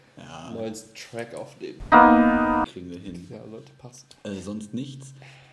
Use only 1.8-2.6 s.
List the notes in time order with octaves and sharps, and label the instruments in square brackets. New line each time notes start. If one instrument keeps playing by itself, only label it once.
[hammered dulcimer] A#3 B3 D#4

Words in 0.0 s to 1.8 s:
Ja, einen neuen Track aufnehmen.